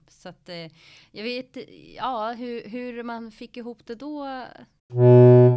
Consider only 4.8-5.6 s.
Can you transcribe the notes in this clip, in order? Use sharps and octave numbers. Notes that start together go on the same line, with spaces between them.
B2